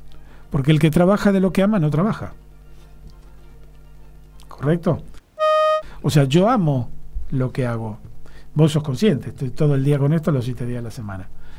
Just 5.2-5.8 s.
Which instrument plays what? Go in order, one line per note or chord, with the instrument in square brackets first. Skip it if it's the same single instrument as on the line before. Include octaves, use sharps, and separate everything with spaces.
[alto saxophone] D#5